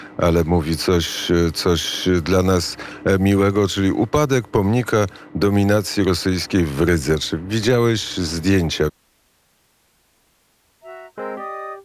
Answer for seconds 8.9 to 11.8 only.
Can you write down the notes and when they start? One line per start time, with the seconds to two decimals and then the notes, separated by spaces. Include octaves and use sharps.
10.82 F#4 E5 A#5
11.18 G#3 C4 A#4 E6 G6
11.37 G4 D5 D#5 D#6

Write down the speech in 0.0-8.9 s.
ale mówi coś, e, coś dla nas e, miłego, czyli upadek pomnika dominacji rosyjskiej w Rydze. Czy widziałeś zdjęcia?